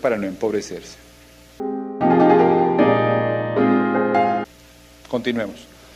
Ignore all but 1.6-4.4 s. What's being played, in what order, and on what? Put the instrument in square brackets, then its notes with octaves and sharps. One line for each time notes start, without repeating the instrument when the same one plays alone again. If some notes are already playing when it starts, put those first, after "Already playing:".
Already playing: [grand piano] G#3 C4 G4
[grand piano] C3 F3 A#3 [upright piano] D#4 G4
[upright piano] F4 G#4
D#4 G4
F4 G#4
G4 A#4
[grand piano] A#2 G#3 D#4 G#4 D5
G#3 C4 F4 G#4
[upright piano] G#4 C5
F5 G#5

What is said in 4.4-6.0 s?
Continuemos.